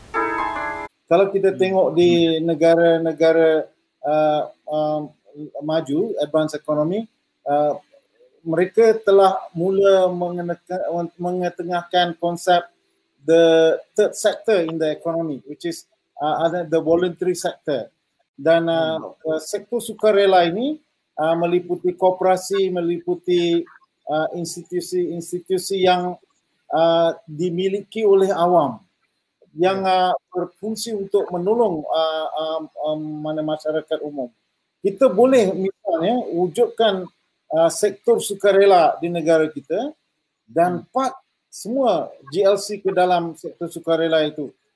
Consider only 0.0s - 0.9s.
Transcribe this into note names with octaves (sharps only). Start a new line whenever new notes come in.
D#4 E4 G#4 A4
G#5 C6
D4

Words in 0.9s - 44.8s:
Kalau kita tengok di negara-negara uh, um, maju, advanced economy, uh, mereka telah mula mengetengahkan konsep the third sector in the economy which is uh, the voluntary sector dan uh, hmm. sektor sukarela ini uh, meliputi koperasi meliputi uh, institusi-institusi yang uh, dimiliki oleh awam yang uh, berfungsi untuk menolong uh, um, um, mana masyarakat umum kita boleh misalnya wujudkan uh, sektor sukarela di negara kita dan hmm. part semua GLC ke dalam sektor sukarela itu.